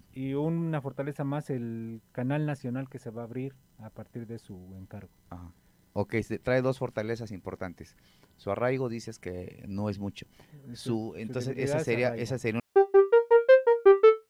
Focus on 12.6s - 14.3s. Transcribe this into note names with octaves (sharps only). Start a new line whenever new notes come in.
G4
G4
A#4
A#4
C5
A#4
G4
A4